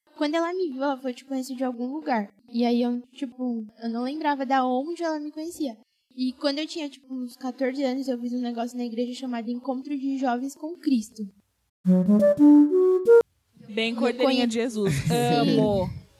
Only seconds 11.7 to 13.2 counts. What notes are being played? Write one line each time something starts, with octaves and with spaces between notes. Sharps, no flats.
F#3
G#3
D5
D4
F#4
A#4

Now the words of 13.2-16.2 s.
Bem cordeirinha de Jesus. Amo.